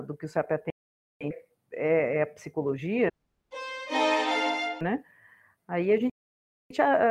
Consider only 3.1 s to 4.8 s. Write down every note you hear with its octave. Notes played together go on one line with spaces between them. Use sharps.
C5
C4 D#4 A4 D#5
F5